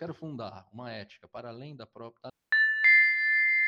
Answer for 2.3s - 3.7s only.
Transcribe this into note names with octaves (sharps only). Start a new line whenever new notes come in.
A6
C7